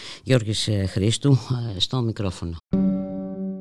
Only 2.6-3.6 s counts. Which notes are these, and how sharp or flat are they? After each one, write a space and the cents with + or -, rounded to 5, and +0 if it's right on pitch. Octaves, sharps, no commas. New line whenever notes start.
G3 -45 C#4 +45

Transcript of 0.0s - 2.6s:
Γιώργης ε, Χρήστου, ε, στο μικρόφωνο